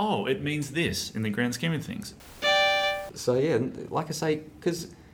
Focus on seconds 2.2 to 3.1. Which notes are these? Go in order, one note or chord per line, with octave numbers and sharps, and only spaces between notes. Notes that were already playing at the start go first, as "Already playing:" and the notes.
D5 G5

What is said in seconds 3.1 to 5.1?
So yeah, like I say, because